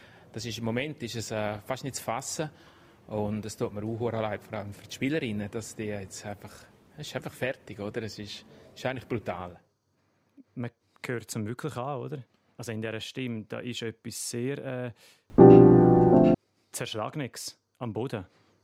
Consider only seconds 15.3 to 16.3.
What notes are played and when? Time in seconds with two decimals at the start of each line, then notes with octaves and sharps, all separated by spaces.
15.38 C2 B2 F3 G3 D4 G4
16.12 D3 A3 C4